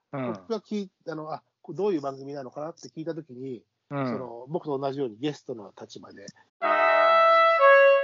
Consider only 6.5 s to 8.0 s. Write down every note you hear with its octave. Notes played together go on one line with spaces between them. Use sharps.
G#3 D#4 F#4 E5
C#5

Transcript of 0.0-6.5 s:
うん。僕が聞いあの、あ、どういう番組なのかなって聞いたときに、うんその僕と同じようにゲストの立場で、